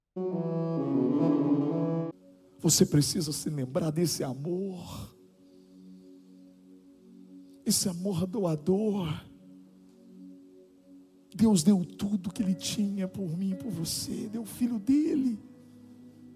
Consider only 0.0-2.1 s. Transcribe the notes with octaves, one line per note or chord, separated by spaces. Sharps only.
F#3
E3
C#3
B2
D3
E3
D3
C#3
D3
D3
E3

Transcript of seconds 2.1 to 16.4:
você precisa se lembrar desse amor, esse amor doador. Deus deu tudo que Ele tinha por mim e por você, deu o filho dele.